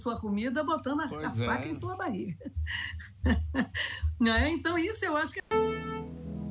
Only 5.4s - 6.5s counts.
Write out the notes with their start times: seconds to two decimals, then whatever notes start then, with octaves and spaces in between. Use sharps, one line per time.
5.51 D#2 C#3 E3 G#3 B3 A4
6.23 D#2 C#3 E3 G#3 B3